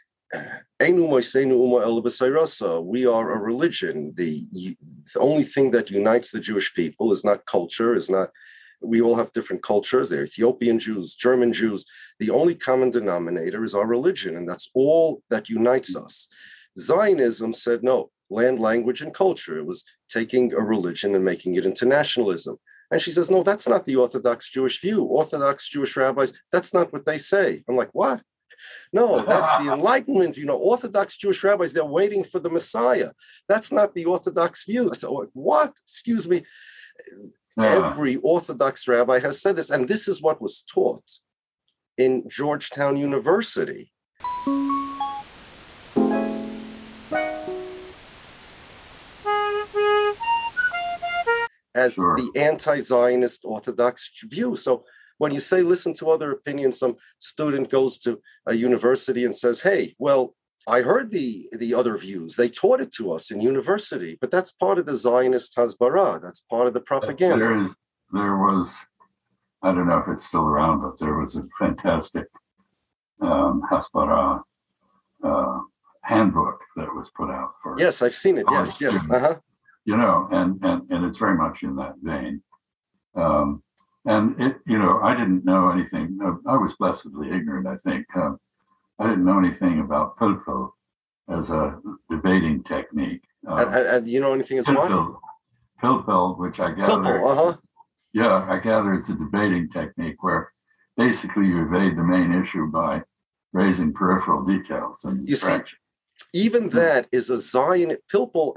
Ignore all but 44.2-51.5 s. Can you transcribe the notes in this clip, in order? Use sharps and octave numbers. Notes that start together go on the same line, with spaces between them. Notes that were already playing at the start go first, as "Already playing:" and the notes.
B5
C#4
C#6
G#5
A3 C4 D#4 F4 G4 G#4
C#5 E5 G#5
D#4 D#5 F5 F#5
F#4
G#4
G#4
A#5
F#6
F5
F5
A#4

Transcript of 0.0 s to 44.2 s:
uh, we are a religion. The, the only thing that unites the Jewish people is not culture, is not. We all have different cultures. They're Ethiopian Jews, German Jews. The only common denominator is our religion, and that's all that unites us. Zionism said no, land, language, and culture. It was taking a religion and making it into nationalism. And she says, No, that's not the Orthodox Jewish view. Orthodox Jewish rabbis, that's not what they say. I'm like, What? No, that's the Enlightenment. You know, Orthodox Jewish rabbis, they're waiting for the Messiah. That's not the Orthodox view. So, what? Excuse me. Every Orthodox rabbi has said this. And this is what was taught in Georgetown University